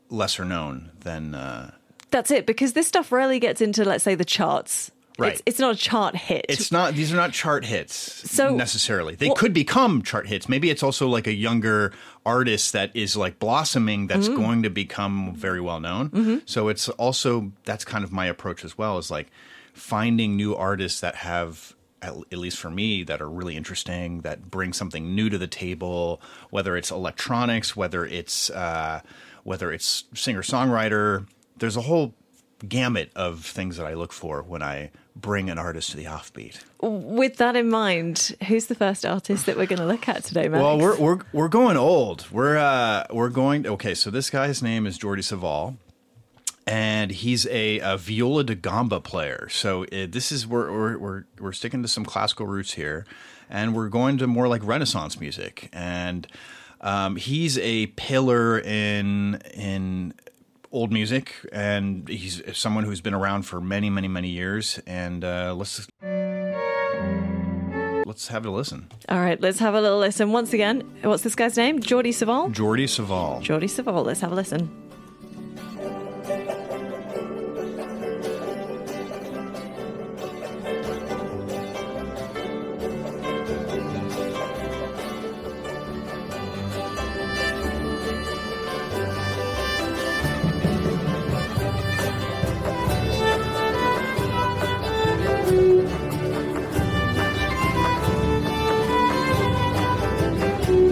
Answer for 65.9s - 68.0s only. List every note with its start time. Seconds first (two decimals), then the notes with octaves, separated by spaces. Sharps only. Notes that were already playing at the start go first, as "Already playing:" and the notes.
66.02 F#3 D5
66.54 A#4 C#5
66.98 F2 G3
67.70 C#4 A4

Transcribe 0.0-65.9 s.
lesser known than uh, That's it, because this stuff rarely gets into, let's say, the charts. Right. It's, it's not a chart hit. It's not; these are not chart hits So- necessarily. They well- could become chart hits. Maybe it's also like a younger artist that is like blossoming that's Mm-hmm. going to become very well known. So it's also that's kind of my approach as well. Is like finding new artists that have. At at least for me, that are really interesting, that bring something new to the table. Whether it's electronics, whether it's uh, whether it's singer songwriter, there's a whole gamut of things that I look for when I bring an artist to the offbeat. With that in mind, who's the first artist that we're going to look at today, Max? Well, we're we're we're going old. We're uh we're going okay. So this guy's name is Jordi Savall, and he's a, a viola da gamba player. So uh, this is we're, we're we're we're sticking to some classical roots here, and we're going to more like Renaissance music. And um, he's a pillar in in old music, and he's someone who's been around for many many many years. And uh, let's